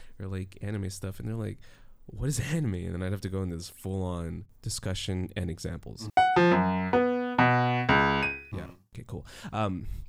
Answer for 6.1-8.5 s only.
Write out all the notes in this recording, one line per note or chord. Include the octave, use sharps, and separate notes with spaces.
F#5
F3
F#2
B3
B2
C#2
D#7